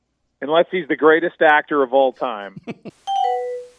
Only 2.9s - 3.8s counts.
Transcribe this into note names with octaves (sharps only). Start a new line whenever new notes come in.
G5
F#5
B4